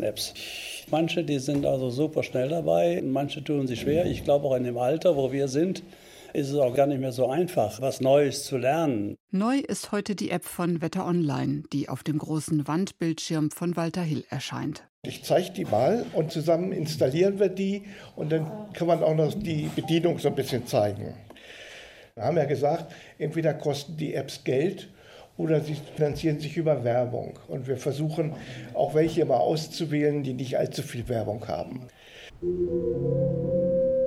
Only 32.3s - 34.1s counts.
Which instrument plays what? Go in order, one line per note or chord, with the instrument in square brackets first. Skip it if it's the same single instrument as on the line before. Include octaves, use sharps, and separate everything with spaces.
[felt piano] F2 [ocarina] F4
[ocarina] F4
[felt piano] F2 [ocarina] B4
[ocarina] A#4
[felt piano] C#3 [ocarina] B4
[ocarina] C5
[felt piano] F2
[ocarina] B4
[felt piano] F#3 [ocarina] C5
[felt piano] B3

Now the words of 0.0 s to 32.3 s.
Apps. Manche, die sind also super schnell dabei, manche tun sich schwer. Ich glaube auch in dem Alter, wo wir sind, ist es auch gar nicht mehr so einfach, was Neues zu lernen. Neu ist heute die App von Wetter Online, die auf dem großen Wandbildschirm von Walter Hill erscheint. Ich zeige die mal und zusammen installieren wir die und dann kann man auch noch die Bedienung so ein bisschen zeigen. Wir haben ja gesagt, entweder kosten die Apps Geld oder sie finanzieren sich über Werbung. Und wir versuchen auch welche mal auszuwählen, die nicht allzu viel Werbung haben.